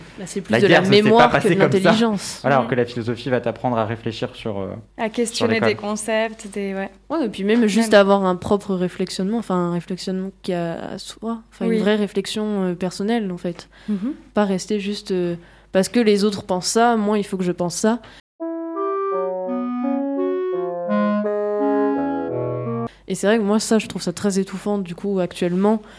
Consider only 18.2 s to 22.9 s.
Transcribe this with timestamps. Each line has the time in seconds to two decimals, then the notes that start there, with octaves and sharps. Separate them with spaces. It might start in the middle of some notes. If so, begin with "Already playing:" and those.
18.40 E4
18.76 G4
19.12 F#3
19.47 B3
19.83 C#4
20.17 F#4
20.53 F3
20.89 G#3
21.24 G#3
21.60 C#4
21.95 E2
22.30 B2
22.66 A#3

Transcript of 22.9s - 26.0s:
Et c'est vrai que moi ça je trouve ça très étouffant du coup actuellement